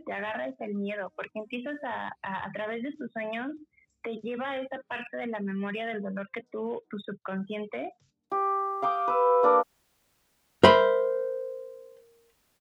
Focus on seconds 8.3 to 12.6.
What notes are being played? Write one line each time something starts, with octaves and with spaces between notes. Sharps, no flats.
G4
F5 G5 D6 D#6
B4 E6
A#3 D4 A#4
A#4 C5 E5 B5